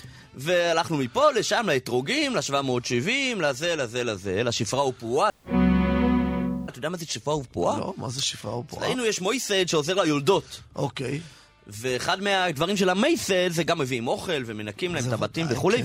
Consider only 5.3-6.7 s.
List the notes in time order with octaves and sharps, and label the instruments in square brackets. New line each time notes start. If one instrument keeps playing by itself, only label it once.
[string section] C#2 F#3 B3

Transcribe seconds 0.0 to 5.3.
והלכנו מפה, לשם, לאתרוגים, ל-770, לזה, לזה, לזה, לשפרה ופועה.